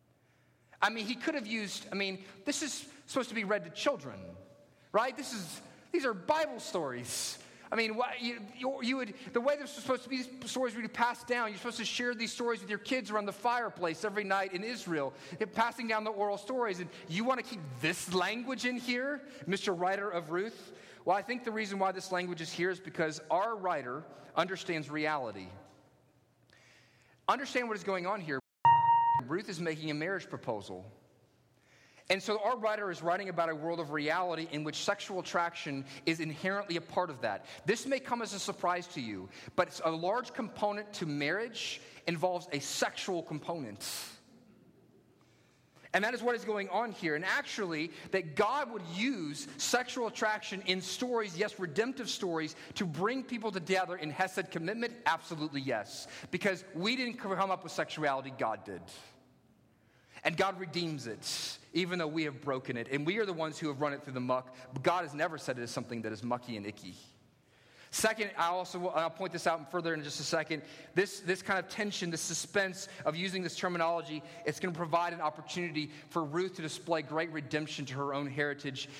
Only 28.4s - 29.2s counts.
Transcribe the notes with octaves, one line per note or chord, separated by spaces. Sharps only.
A#5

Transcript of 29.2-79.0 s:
Ruth is making a marriage proposal. And so our writer is writing about a world of reality in which sexual attraction is inherently a part of that. This may come as a surprise to you, but a large component to marriage involves a sexual component. And that is what is going on here. And actually, that God would use sexual attraction in stories, yes, redemptive stories, to bring people together in Hesed commitment? Absolutely yes. Because we didn't come up with sexuality, God did. And God redeems it, even though we have broken it. And we are the ones who have run it through the muck. But God has never said it is something that is mucky and icky. Second, I also I'll point this out further in just a second. This, this kind of tension, this suspense of using this terminology, it's going to provide an opportunity for Ruth to display great redemption to her own heritage.